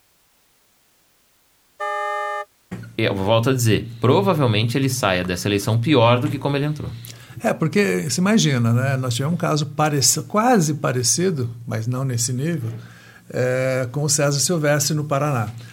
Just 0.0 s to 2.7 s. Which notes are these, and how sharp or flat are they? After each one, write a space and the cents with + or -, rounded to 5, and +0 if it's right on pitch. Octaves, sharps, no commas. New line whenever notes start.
G#4 +0 D5 +40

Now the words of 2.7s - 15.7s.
eu volto a dizer, provavelmente ele saia dessa eleição pior do que como ele entrou. É, porque se imagina, né? Nós tivemos um caso quase parecido, mas não nesse nível, é, com o César Silvestre no Paraná.